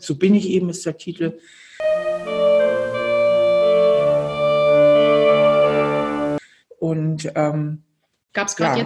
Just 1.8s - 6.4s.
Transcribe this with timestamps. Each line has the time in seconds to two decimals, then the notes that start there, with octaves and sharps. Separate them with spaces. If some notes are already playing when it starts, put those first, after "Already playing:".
Already playing: D#5
1.90 F3
2.23 A3 D5
2.58 A#2 C5
2.91 A#2 D5
3.25 F3
3.59 A3
3.93 D2
4.26 D2 D5
4.61 D3
4.94 A3
5.27 D2
5.62 D2
5.96 D3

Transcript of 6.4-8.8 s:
Und ähm, Gab es gerade ja.